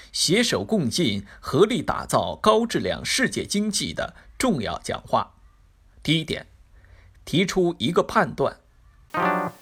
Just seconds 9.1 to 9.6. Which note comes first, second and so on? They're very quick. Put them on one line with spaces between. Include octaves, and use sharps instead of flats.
D#4 F3 G4 F#3 D4